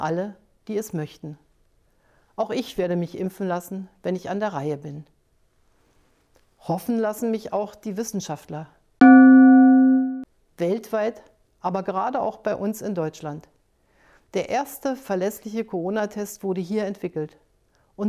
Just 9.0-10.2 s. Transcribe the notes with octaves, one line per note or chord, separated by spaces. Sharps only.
C4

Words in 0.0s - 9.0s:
alle, die es möchten. Auch ich werde mich impfen lassen, wenn ich an der Reihe bin. Hoffen lassen mich auch die Wissenschaftler,